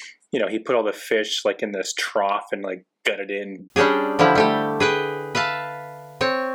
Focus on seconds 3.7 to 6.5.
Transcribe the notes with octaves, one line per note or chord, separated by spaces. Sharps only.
G3 C#4 D4 G4 G#4
D3 F3 G3 E4
G3 A3 G4
G#4 B4 G5
B4 E5 F5 A5
C4 C#5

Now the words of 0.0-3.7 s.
you know, he put all the fish like in this trough and like gutted in,